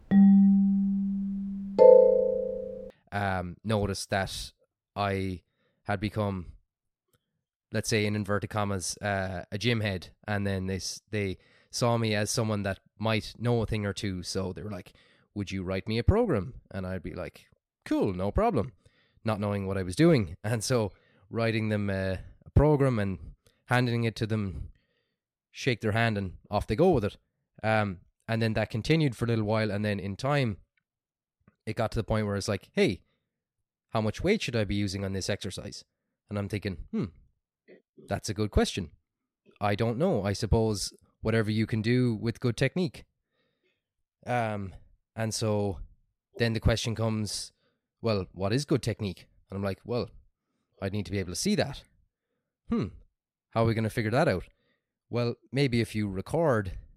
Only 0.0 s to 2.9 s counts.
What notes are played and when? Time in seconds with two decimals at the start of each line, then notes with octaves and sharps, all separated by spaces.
0.11 G3
1.79 A4 B4 C5 D#5 A5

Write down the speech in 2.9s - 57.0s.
um, noticed that I had become, let's say, in inverted commas, uh, a gym head, and then they they saw me as someone that might know a thing or two. So they were like, "Would you write me a program?" And I'd be like, "Cool, no problem." Not knowing what I was doing, and so writing them a, a program and handing it to them, shake their hand, and off they go with it. Um, and then that continued for a little while, and then in time, it got to the point where it's like, "Hey, how much weight should I be using on this exercise?" And I'm thinking, "Hmm, that's a good question." I don't know. I suppose whatever you can do with good technique. Um, and so then the question comes, well, what is good technique? And I'm like, well, I'd need to be able to see that. Hmm, how are we going to figure that out? Well, maybe if you record